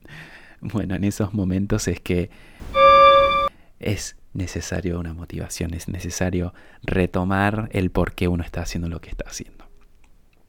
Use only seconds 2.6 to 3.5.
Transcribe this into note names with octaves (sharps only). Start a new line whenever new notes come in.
C#5 D6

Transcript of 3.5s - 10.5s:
es necesario una motivación, es necesario retomar el por qué uno está haciendo lo que está haciendo.